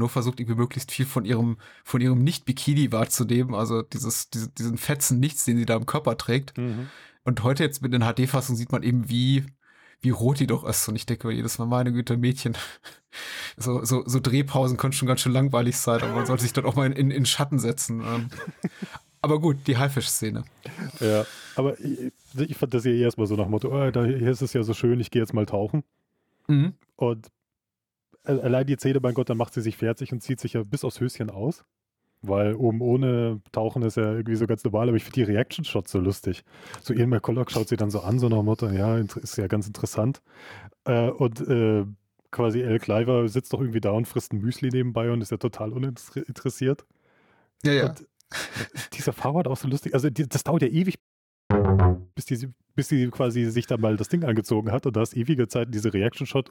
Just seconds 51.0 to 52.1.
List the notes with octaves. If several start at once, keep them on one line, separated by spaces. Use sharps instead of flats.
G#2
G2
F#2